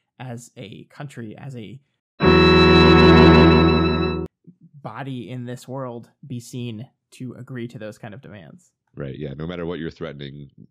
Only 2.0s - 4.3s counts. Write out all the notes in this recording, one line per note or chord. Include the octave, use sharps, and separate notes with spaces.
E2 F#3 E6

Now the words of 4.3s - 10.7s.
body in this world be seen to agree to those kind of demands. Right. Yeah. No matter what you're threatening,